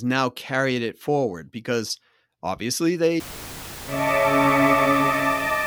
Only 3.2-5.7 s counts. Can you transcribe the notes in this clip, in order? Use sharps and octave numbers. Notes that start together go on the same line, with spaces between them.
C#3 C#5 D#5 E5 A5 D6